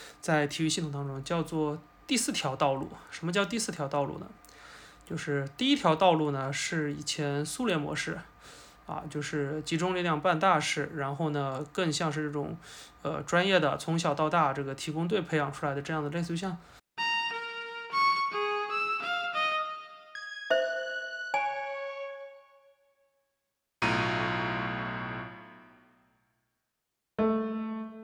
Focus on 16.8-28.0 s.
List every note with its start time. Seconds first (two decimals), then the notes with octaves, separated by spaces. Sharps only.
16.98 A#5
17.32 A#4
17.91 C#6
18.32 G#4
18.71 E6
19.02 F5
19.34 D#5
20.15 G#6
20.50 C5 E5 F#6
21.34 C#5 G#5
23.82 B1 A2 F4 A#5 D#7
27.19 A3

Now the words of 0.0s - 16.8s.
在体育系统当中叫做第四条道路。什么叫第四条道路呢？就是第一条道路呢是以前苏联模式，啊，就是集中力量办大事，然后呢更像是这种呃专业的从小到大这个体工队培养出来的这样的类似于像。